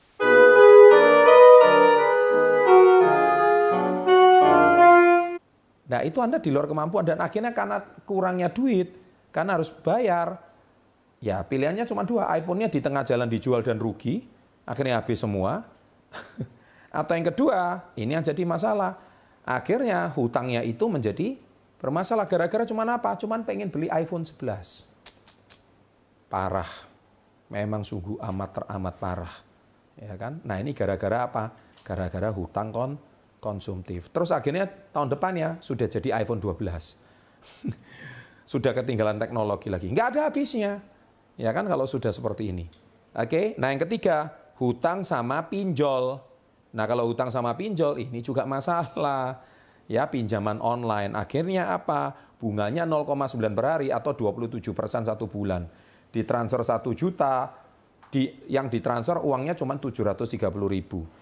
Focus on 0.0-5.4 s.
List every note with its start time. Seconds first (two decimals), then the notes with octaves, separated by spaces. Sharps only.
0.20 B2 A#3 D#4 G#4 B4
0.55 G#4 B4
0.90 D#3 A#3 D4 A#4 D5
1.25 B4 D#5
1.60 D3 F#3 D4 A#4 D5
1.96 G#4 B4
2.30 D#3 G#3 B3 D#4
2.66 F#4 A#4
3.01 D3 F3 G#3 F4 G#4
3.71 B2 F#3 D4
4.06 F#4
4.40 F#2 D#3 G#3 D4 F4
4.76 F4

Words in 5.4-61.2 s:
Nah itu Anda di luar kemampuan dan akhirnya karena kurangnya duit, karena harus bayar, ya pilihannya cuma dua, iPhone-nya di tengah jalan dijual dan rugi, akhirnya habis semua. Atau yang kedua, ini yang jadi masalah. Akhirnya hutangnya itu menjadi bermasalah gara-gara cuma apa? Cuman pengen beli iPhone 11. Parah. Memang sungguh amat teramat parah. Ya kan? Nah, ini gara-gara apa? Gara-gara hutang kon konsumtif. Terus akhirnya tahun depannya sudah jadi iPhone 12. sudah ketinggalan teknologi lagi. Nggak ada habisnya. Ya kan kalau sudah seperti ini. Oke, nah yang ketiga, hutang sama pinjol. Nah kalau hutang sama pinjol ini juga masalah. Ya pinjaman online. Akhirnya apa? Bunganya 0,9 per hari atau 27 persen satu bulan. Ditransfer 1 juta, di, yang ditransfer uangnya cuma 730 ribu.